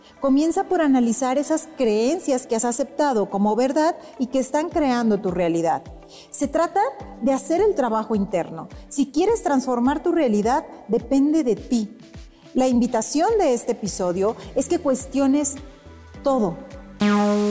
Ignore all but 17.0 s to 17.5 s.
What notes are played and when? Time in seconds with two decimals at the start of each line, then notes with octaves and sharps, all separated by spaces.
17.01 G#3